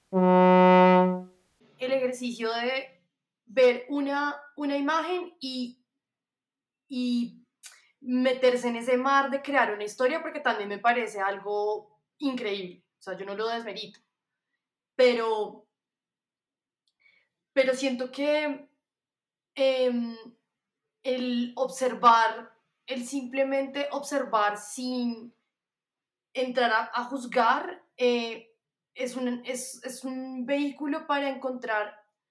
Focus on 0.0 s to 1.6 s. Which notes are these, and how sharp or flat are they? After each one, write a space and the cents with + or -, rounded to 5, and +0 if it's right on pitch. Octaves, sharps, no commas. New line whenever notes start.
F#3 -20